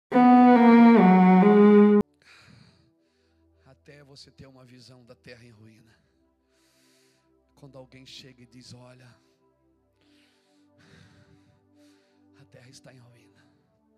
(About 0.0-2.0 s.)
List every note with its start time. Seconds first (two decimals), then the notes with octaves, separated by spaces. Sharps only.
0.13 B3
0.56 A#3
1.00 F#3
1.43 G#3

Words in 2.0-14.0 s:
Até você ter uma visão da terra em ruína. Quando alguém chega e diz, olha, a terra está em ruína.